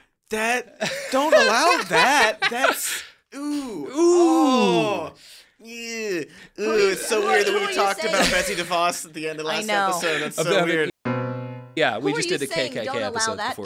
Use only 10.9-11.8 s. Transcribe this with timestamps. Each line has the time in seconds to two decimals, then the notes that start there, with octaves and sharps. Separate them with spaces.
11.05 B2 C4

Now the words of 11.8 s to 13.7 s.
Yeah, we Who are just you did a saying KKK don't allow episode that before